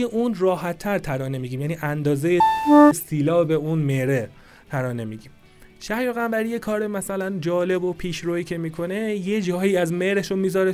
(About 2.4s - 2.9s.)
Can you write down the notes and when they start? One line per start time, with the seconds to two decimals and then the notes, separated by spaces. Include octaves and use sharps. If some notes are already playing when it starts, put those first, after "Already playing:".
Already playing: A5
2.67 D4